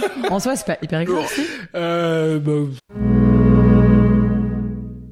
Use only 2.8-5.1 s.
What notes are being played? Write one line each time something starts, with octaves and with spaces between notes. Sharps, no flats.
B1 G#3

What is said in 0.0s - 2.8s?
En soi, c'est pas hyper Euh, bah,